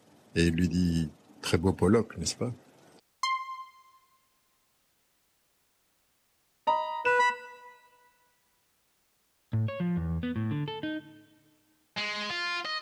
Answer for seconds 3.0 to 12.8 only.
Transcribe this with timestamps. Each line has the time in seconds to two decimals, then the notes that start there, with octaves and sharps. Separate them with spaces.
3.23 C6
6.67 D#5 A#5 B5
7.05 B4 E7
7.19 B5
9.53 A2
9.68 C#5
9.80 F3
9.97 E2
10.23 B3
10.36 A2
10.51 D3
10.68 A4
10.83 D#4
11.98 G#3
12.30 F4
12.65 D#5